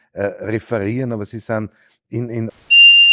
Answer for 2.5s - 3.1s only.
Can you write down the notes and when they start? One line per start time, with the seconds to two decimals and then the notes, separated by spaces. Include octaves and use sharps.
2.71 F7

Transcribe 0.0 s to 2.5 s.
äh, referieren, aber Sie sind in, in